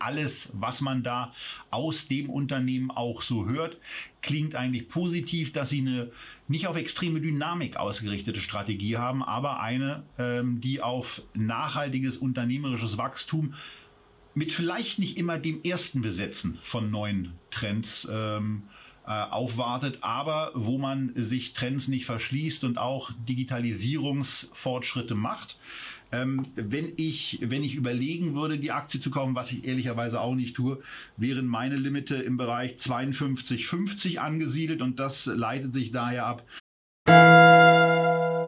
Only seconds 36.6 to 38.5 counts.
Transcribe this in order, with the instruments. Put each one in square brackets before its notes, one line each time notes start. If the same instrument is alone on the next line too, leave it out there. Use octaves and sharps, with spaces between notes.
[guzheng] E3 [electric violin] F5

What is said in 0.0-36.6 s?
Alles, was man da aus dem Unternehmen auch so hört, klingt eigentlich positiv, dass sie eine nicht auf extreme Dynamik ausgerichtete Strategie haben, aber eine, ähm, die auf nachhaltiges unternehmerisches Wachstum mit vielleicht nicht immer dem ersten Besetzen von neuen Trends ähm, äh, aufwartet, aber wo man sich Trends nicht verschließt und auch Digitalisierungsfortschritte macht. Ähm, wenn ich wenn ich überlegen würde, die Aktie zu kaufen, was ich ehrlicherweise auch nicht tue, wären meine Limite im Bereich 52,50 angesiedelt und das leitet sich daher ab,